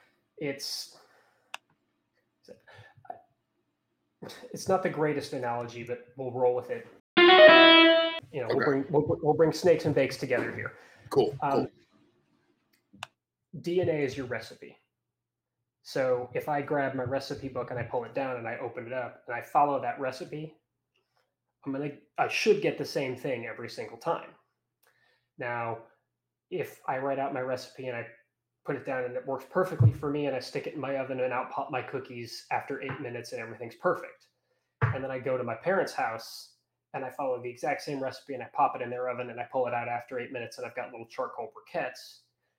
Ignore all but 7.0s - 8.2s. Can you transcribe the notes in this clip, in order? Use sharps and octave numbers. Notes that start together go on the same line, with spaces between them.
F4
F#4
D#5
E4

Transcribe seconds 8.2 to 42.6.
You know, Okay. we'll bring we'll, we'll bring snakes and bakes together here. Cool. Um, cool. DNA is your recipe. So if I grab my recipe book and I pull it down and I open it up and I follow that recipe, I'm gonna I should get the same thing every single time. Now, if I write out my recipe and I put it down and it works perfectly for me and I stick it in my oven and out pop my cookies after eight minutes and everything's perfect. And then I go to my parents' house and I follow the exact same recipe and I pop it in their oven and I pull it out after eight minutes and I've got little charcoal briquettes